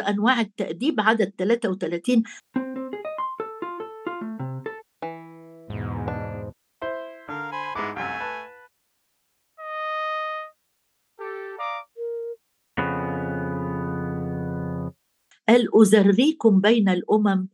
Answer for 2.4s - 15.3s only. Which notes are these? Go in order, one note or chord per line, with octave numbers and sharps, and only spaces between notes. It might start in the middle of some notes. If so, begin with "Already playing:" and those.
C4
C4
G#4
D#5
C6
A4
F4
A4
F4
A3
C3
A4
E3
E2 G#2 B2
D4
E4 C5
D3 A#4 F5
C5 G#5 B5
G#2 G#3 B3 E4 D6
C2 F#2 A3 G#5
B4 A5
D#5
G4 A4
D5 F5 A#5 D6 D#6
A#4
F2 C#3 B3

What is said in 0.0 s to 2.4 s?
أنواع التأديب عدد 33